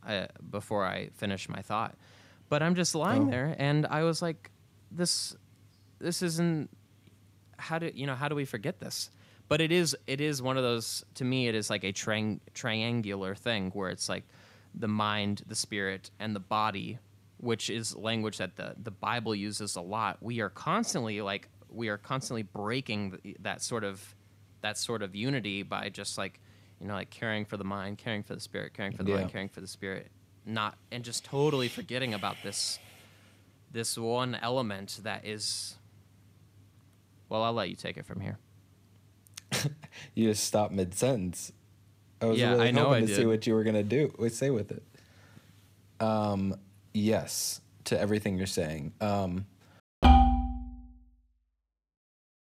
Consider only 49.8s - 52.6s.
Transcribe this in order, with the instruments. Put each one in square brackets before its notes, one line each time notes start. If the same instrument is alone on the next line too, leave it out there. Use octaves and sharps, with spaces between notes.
[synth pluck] G#1 C#2 B3 G5